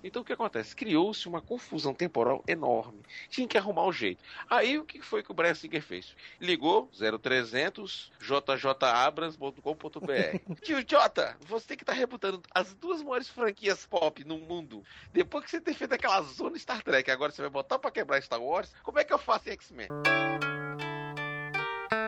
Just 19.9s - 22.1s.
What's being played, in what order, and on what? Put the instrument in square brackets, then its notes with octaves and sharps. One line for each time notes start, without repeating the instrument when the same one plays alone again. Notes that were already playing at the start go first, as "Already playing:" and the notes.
Already playing: [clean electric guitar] D3
[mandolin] E4 G4 C#5
C#4
E4 A4
D4
G4 A#4
[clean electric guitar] A3